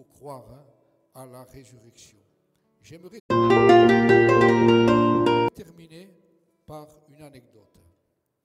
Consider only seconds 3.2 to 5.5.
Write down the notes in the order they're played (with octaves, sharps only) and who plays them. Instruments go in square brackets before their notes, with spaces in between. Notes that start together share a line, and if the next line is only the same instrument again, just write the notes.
[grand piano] A#2 [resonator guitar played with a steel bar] C5
[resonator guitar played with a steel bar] G4
[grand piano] A#4
[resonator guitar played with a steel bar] F4
[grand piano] A#3
[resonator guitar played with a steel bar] G4
[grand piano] A#2 [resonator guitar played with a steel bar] G4
[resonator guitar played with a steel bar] C5
[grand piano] A#3
[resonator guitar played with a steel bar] G4
A#4
[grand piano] A#2
[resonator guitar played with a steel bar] A#4
[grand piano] D4 [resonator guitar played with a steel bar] C5
[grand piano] A#2
[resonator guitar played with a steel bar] A#4